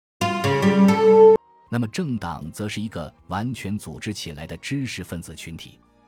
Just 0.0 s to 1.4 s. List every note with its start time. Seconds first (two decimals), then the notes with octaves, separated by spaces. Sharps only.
0.21 F4
0.44 C#3
0.62 G3
0.88 A4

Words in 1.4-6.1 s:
那么政党则是一个完全组织起来的知识分子群体。